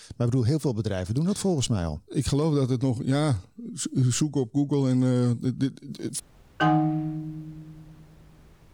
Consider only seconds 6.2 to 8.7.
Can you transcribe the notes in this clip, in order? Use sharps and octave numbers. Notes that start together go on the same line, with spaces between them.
D#3 E3 D#4 F#5 G#5 C6